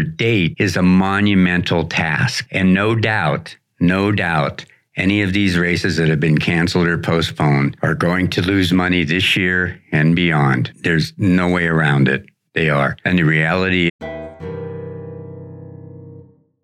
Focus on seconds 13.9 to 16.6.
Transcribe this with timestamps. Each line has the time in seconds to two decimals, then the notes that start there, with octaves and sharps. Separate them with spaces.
14.01 D#2 D#4 B4 E5 G5
14.40 G2 C3 D#3 E3